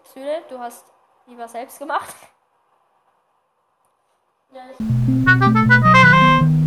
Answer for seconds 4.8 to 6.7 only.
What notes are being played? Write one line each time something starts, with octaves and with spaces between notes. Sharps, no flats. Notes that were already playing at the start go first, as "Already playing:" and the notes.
Already playing: A3
B2
C4
B2 F#4
G4
A3
A4
B2 B4
F#3 D#5
C5
D#3 B4
C5
B3
D#3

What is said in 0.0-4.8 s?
Süle, du hast lieber selbst gemacht. Ja,